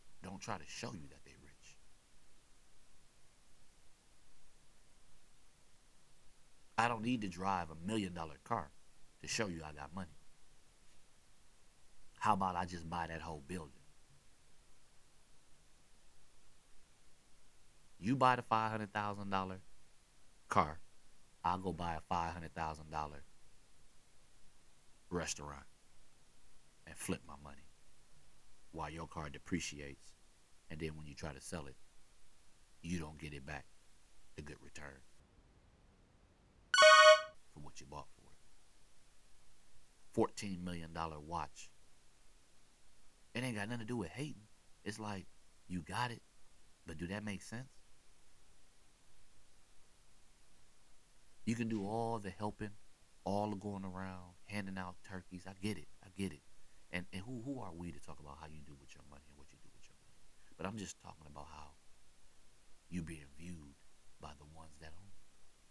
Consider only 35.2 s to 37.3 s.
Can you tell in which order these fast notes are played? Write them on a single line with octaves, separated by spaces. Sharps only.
F#6 C#6 D#5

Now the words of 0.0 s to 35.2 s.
don't try to show you that they're rich. I don't need to drive a million dollar car to show you I got money. How about I just buy that whole building? You buy the five hundred thousand dollar car, I'll go buy a five hundred thousand dollar restaurant and flip my money while your car depreciates and then when you try to sell it you don't get it back a good return